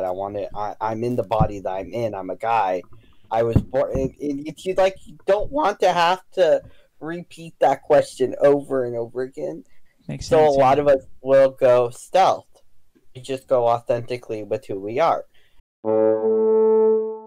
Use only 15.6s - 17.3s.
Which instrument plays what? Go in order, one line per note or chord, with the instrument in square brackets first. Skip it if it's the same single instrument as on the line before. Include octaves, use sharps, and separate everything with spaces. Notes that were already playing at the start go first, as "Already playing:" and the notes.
[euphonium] A2
A3